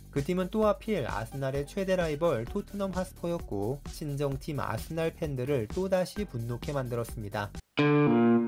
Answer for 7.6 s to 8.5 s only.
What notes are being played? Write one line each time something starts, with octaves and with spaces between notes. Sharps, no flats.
D3
A#2